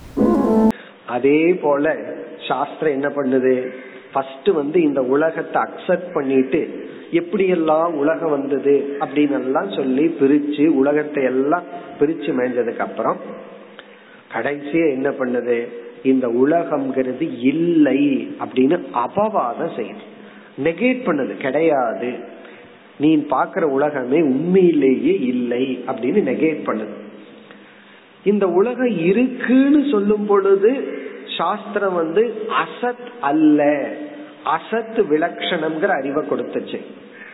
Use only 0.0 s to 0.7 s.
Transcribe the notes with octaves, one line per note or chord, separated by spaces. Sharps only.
A2 G#3 B3 C#4
F4
C#4
A3